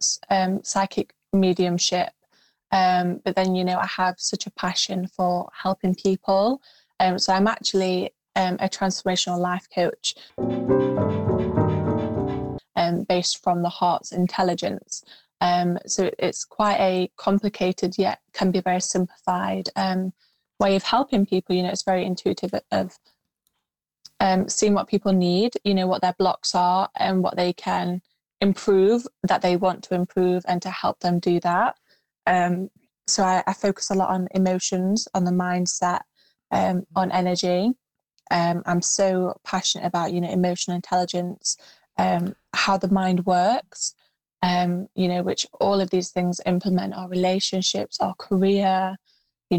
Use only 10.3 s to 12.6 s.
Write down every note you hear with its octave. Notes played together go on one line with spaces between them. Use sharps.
A#2 F#3 C4
C3 G3 D4 G4 C5
G2 D#3 A3
D#2 D#3 F#3 A3
G2 D#3 A3 D#4 F#4
A#2 A3 D#4
D2 C3 G3 D4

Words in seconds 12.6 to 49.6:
um, based from the heart's intelligence. Um, so it's quite a complicated yet can be very simplified um, way of helping people. You know, it's very intuitive of um, seeing what people need, you know, what their blocks are and what they can improve that they want to improve and to help them do that. Um, so I, I focus a lot on emotions, on the mindset, um, on energy. Um, I'm so passionate about, you know, emotional intelligence, um, how the mind works, um, you know, which all of these things implement our relationships, our career, you